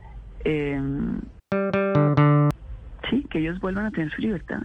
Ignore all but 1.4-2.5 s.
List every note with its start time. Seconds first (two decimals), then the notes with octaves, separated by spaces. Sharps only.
1.52 G3
1.73 G3
1.95 D3
2.17 D3